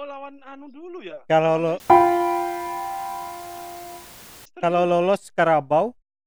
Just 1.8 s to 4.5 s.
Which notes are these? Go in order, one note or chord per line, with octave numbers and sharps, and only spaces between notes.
F4 G5 B5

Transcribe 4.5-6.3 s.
kalau lolos Carabao